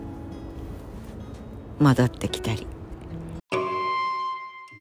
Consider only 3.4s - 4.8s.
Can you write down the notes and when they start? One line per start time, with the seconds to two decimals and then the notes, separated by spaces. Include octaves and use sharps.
3.52 F#2 C#5 C6 D6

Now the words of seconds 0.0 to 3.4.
戻ってきたり